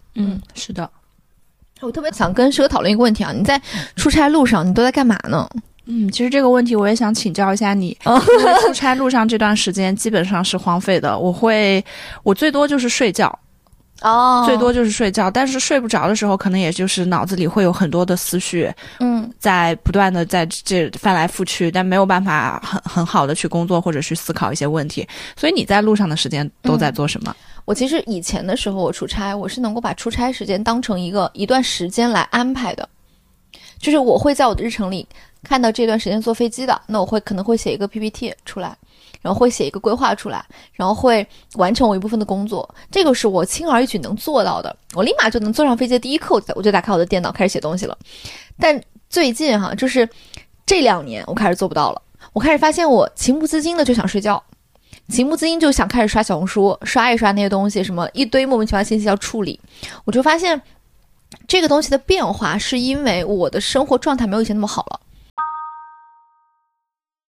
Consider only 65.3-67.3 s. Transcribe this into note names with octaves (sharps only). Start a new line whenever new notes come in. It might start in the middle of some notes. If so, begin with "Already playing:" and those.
A#5 D#6 G6